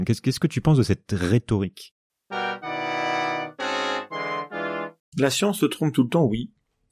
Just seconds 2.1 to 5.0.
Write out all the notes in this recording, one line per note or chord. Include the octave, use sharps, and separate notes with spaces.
B2 G3 F#4 A#4 G5
B2 D#3 E4 D5 F#5
G#2 C4 C#4 F#4 G#4 A5
D3 E3 G#3 C6
E3 G#3 D4 F4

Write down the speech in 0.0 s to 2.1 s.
Qu'est-ce que tu penses de cette rhétorique?